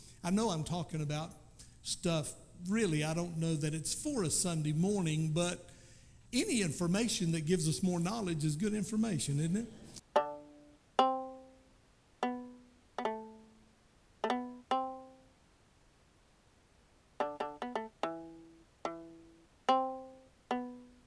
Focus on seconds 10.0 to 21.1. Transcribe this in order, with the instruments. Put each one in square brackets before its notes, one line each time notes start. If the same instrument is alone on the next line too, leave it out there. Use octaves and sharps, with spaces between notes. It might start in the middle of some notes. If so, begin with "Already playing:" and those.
[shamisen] D3 D4
C4
B3
B3
A3
A3
B3
C4
D3 D4
D3 D4
B3
A3
E3
E3
C4
B3